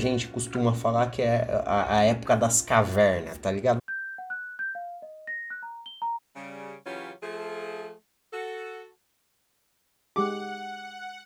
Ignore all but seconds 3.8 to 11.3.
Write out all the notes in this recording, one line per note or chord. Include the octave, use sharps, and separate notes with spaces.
G6
F#5
F#6
G6
F5
D#5
A#6
F#6
A#5
G7
A#5
C#3 G3
C#3 E3 F#3 C#4 F4 G4
F3 A3 G#4
F#4 A4
G#3 G4 G#4 F#5 D6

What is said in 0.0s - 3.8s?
gente costuma falar que é a, a época das cavernas, tá ligado?